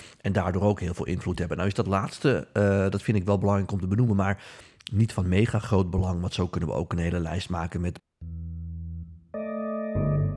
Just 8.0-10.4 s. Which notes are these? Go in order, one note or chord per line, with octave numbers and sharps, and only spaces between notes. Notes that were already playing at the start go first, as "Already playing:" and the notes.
E2
A3 D5 D#5
G1